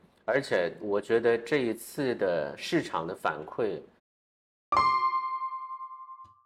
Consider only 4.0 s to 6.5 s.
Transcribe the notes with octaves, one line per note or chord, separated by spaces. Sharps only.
C6 D6